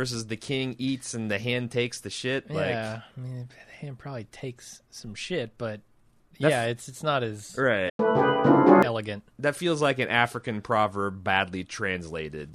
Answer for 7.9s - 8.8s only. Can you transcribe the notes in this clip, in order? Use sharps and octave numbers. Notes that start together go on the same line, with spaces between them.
A3 B4
C#3 G4 G#4 B4
C#3 A#3 C4 D4 E4 F4
G3 C#4 D4 F4 F#4 G#4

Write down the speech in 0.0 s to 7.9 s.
versus the king eats and the hand takes the shit. Like, yeah. I mean, the hand probably takes some shit, but yeah, it's it's not as Right.